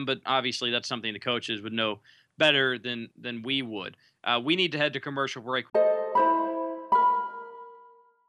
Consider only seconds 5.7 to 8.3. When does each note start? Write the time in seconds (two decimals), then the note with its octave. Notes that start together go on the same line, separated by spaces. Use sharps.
5.74 A4 C5 D#5
6.15 E4 C5 B5
6.92 A#4 B5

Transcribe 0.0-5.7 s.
But obviously, that's something the coaches would know better than than we would. Uh, we need to head to commercial break.